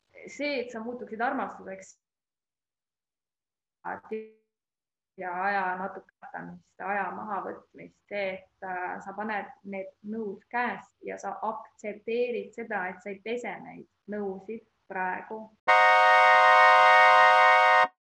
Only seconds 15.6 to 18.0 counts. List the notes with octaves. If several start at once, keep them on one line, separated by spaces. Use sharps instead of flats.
C5 D#5 F#5 A#5 C6 C#6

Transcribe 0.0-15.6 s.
see, et sa muutuksid armastuseks ja aja natuke katamist, aja mahavõtmist, see, et äh, sa paned need nõud käest ja sa aktsepteerid seda, et sa ei pese neid nõusid praegu